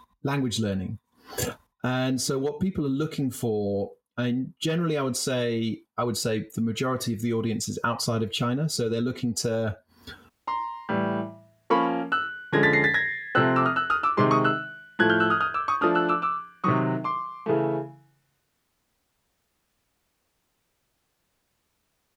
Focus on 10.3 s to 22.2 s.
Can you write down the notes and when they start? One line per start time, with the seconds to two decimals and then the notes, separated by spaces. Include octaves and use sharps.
10.47 A#5 C6
10.89 A2 E3 G3
11.70 F3 A#3 C#4 B5 C#6
12.12 E6 F#6
12.53 D3 F3 G#3 C#4 G#6 A#6
12.63 A6 B6
12.73 A#6 C7
12.84 A6 B6
12.94 G#6 A#6
13.35 C3 F3 A3 C4 E6 F#6
13.56 D6 E6
13.66 D#6 F6
13.76 E6 F#6
13.90 D#6 F6
14.03 D6 E6
14.17 C3 D#3 G#3 C6 D6
14.31 C#6 D#6
14.44 E6 F#6
14.99 A2 F3 A3 F#6 G#6
15.10 F6 G6
15.20 E6 F#6
15.30 D#6 F6
15.41 D#6 F6
15.54 D6 E6
15.68 C#6 D#6
15.81 F3 A3 D4 D#6 F6
15.95 E6 F#6
16.09 D6 E6
16.22 D6 E6
16.64 C3 D#3 F#3 C#6 D#6
17.04 C6 D6
17.46 C#3 E3 A3